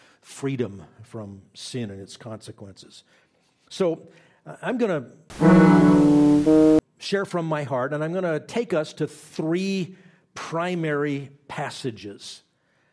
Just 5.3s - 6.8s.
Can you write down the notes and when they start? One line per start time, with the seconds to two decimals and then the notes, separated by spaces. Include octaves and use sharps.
5.41 D#3 E3 F#3
5.54 D#3
5.67 D3
5.80 D3
6.46 D#3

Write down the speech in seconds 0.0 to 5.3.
freedom from sin and its consequences? So I'm going to